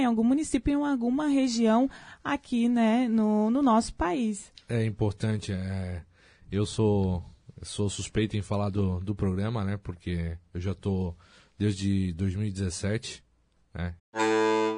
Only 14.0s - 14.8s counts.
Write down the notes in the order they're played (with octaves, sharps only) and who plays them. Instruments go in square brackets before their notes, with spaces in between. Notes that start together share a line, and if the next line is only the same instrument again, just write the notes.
[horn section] A2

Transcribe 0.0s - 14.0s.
em algum município, em alguma região aqui, né, no, no nosso país é importante. É, eu sou sou suspeito em falar do, do programa, né? Porque eu já estou desde 2017. Né,